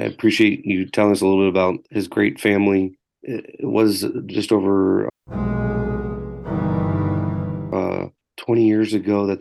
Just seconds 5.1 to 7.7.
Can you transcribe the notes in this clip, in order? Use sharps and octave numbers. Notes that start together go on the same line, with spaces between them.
F1 B1 A#2 G#3
G1 G2 B2 D#3 E3 G3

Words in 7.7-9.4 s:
uh, 20 years ago that